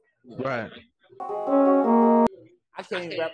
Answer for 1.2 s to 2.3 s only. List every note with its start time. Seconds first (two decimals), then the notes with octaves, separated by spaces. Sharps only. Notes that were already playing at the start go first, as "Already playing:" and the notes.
Already playing: C4 F#4
1.29 G#3
1.47 C4 C#4
1.65 F#4
1.83 G#3 A#3
2.02 G#3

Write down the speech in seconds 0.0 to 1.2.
You know, Right.